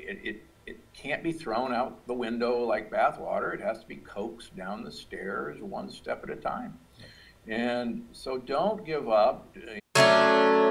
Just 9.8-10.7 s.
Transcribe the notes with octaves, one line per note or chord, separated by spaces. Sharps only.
F#3 A3 C#4 D4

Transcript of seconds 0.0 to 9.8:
It, it it can't be thrown out the window like bathwater. It has to be coaxed down the stairs one step at a time. And so don't give up.